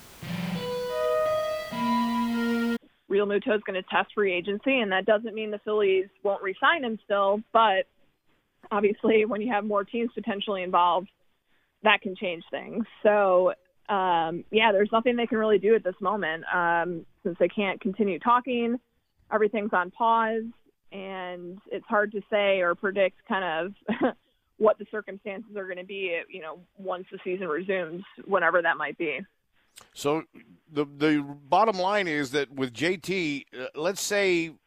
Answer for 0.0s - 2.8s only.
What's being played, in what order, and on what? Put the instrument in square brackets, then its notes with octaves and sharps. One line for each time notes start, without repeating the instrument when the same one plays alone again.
[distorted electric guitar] F3 G3
B4
[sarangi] D#5
[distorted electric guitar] E5
[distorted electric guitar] A#3 [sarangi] B5
[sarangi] A#4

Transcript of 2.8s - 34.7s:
Realmuto is going to test free agency, and that doesn't mean the Phillies won't re-sign him still, but obviously when you have more teams potentially involved, that can change things. So um, yeah, there's nothing they can really do at this moment um, since they can't continue talking. Everything's on pause, and it's hard to say or predict kind of what the circumstances are going to be, you know, once the season resumes, whenever that might be. So the the bottom line is that with JT, uh, let's say